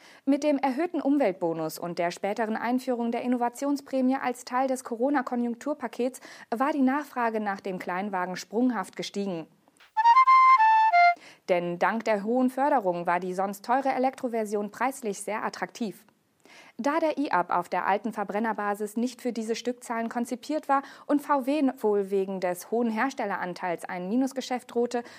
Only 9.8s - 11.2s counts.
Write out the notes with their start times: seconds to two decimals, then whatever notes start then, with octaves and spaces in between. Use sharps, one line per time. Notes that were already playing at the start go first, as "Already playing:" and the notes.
9.97 A5
10.03 A#5
10.15 C6
10.27 C6
10.58 A5
10.92 F5